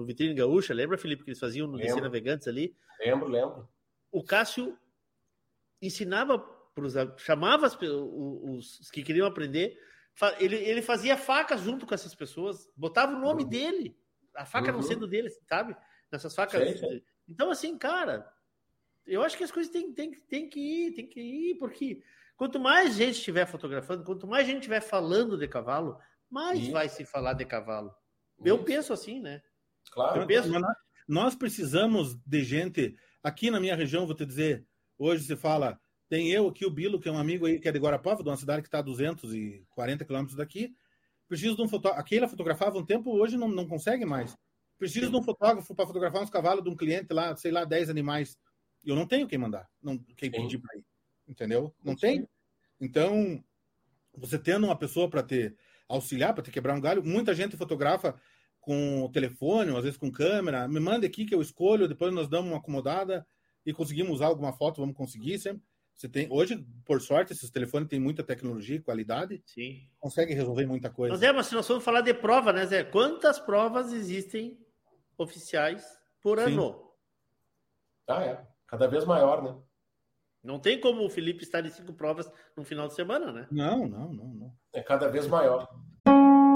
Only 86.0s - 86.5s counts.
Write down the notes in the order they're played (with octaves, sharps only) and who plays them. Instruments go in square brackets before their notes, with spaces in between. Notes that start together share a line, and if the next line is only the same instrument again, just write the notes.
[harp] C#4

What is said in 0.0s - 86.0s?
vitrine gaúcha, lembra Felipe que eles faziam no DC Lembro. Navegantes ali? Lembro, lembro. o Cássio ensinava pros, chamava os, os que queriam aprender, ele, ele fazia facas junto com essas pessoas, botava o nome dele, a faca não Uhum. sendo dele, sabe? Nessas facas. Sei. Então, assim, cara, eu acho que as coisas têm, têm, têm que ir, tem que ir, porque quanto mais gente estiver fotografando, quanto mais gente estiver falando de cavalo, mais Isso. vai se falar de cavalo. Eu Isso. penso assim, né? Claro. Eu penso- Nós precisamos de gente. Aqui na minha região, vou te dizer, hoje se fala, tem eu aqui, o Bilo, que é um amigo aí, que é de Guarapava, de uma cidade que está a 240 quilômetros daqui. Preciso de um fotógrafo. Aqui ele fotografava um tempo, hoje não, não consegue mais. Preciso de um fotógrafo para fotografar uns cavalos de um cliente lá, sei lá, 10 animais. Eu não tenho quem mandar, não, quem Sim. pedir para ir. Entendeu? Não Sim. tem. Então, você tendo uma pessoa para ter auxiliar, para ter quebrar um galho, muita gente fotografa com telefone, ou às vezes com câmera. Me manda aqui que eu escolho, depois nós damos uma acomodada e conseguimos usar alguma foto, vamos conseguir sempre. Você tem hoje, por sorte, esses telefones têm muita tecnologia e qualidade, Sim. consegue resolver muita coisa. Mas é, mas se nós formos falar de prova, né, Zé? Quantas provas existem oficiais por Sim. ano? Ah, é. Cada vez maior, né? Não tem como o Felipe estar em cinco provas no final de semana, né? Não, não, não, não. É cada vez maior.